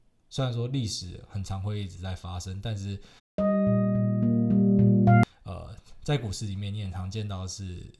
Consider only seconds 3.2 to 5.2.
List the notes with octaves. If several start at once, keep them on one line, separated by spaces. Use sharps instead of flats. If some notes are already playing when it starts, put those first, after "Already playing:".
G3 D#5
A#2
A#2
A#3
G3
A#2
A#2 F5